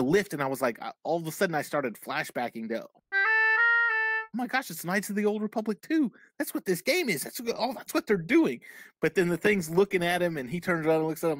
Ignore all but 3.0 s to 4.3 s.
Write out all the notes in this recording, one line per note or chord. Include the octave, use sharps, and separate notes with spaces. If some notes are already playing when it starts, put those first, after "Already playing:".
G4
A4
A#4
A4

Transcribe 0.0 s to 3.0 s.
lift, and I was like, I- all of a sudden I started flashbacking to, oh